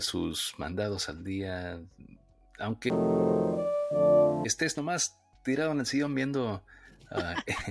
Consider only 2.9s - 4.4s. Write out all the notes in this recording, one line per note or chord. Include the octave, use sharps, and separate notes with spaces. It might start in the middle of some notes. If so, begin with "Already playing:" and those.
Already playing: F2 C3 D#3 F#3 A3
C5
D5
F2 D3 F3 A3 D5